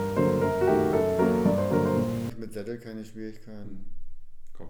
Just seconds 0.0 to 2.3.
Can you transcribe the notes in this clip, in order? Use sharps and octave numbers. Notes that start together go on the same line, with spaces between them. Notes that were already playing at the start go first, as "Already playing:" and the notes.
Already playing: G2 A#4
D3 F#3 A#3 C5
F#2 A#4
F#4
D#3 A3 G4
F#2 A4
F#3 A#3 A#4
G2 D5
C5
D3 F#3 A#3 A#4
C5
A#2